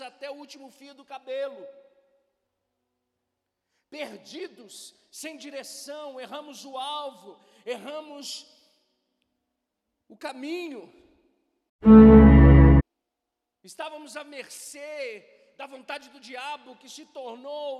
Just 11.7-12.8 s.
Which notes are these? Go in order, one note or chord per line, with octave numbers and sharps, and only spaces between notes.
C#2 C#3 E3 A3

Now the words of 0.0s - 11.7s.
até o último fio do cabelo. Perdidos, sem direção, erramos o alvo, erramos o caminho,